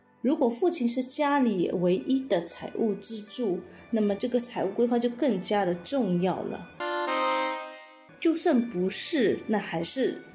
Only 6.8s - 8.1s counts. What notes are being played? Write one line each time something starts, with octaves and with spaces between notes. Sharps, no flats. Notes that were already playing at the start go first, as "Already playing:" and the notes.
Already playing: D4 F4
C4 D#4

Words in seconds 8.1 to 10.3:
就算不是，那还是